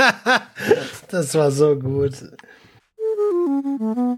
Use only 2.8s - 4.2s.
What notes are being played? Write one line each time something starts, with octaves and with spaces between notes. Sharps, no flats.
A4
G#4
F4
C#4
C#4
A3
B3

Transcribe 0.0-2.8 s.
das war so gut.